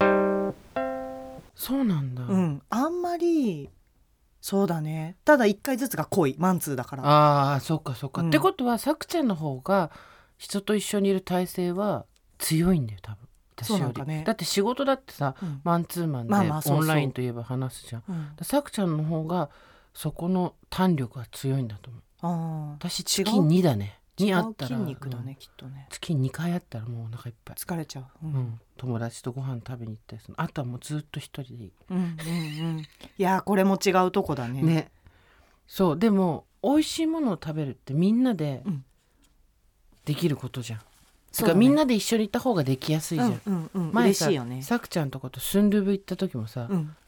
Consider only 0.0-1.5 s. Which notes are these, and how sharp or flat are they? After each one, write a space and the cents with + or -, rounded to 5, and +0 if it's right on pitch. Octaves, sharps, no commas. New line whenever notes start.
G3 +0 D#4 +0 C5 +0
C4 +0 E5 +40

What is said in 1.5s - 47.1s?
そうなんだ、うん。あんまりそうだね。ただ1回ずつが濃い。マンツーだから。ああそっかそっか、うん。ってことはさくちゃんの方が人と一緒にいる体制は強いんだよ多分。私より。そうなんかね。だって仕事だってさ、うん。マンツーマンでまあまあそうそう。オンラインといえば話すじゃん。うん。ださくちゃんの方がそこの弾力が強いんだと思う。あ私違う月2だね違2あうったら筋肉だね、うんきっとね。月2回あったらもうお腹いっぱい、疲れちゃう、ううん。ん、友達とご飯食べに行ったりするあとはもうずっと一人で。いいうんうんうん。いやーこれも違うとこだね。ね。そうでも美味しいものを食べるってみんなでうん。できることじゃん、そうだね。だからみんなで一緒に行った方ができやすいじゃん、うんうんうん、前さ嬉しいよね。さくちゃんとことスンドゥブ行った時もさ、うん。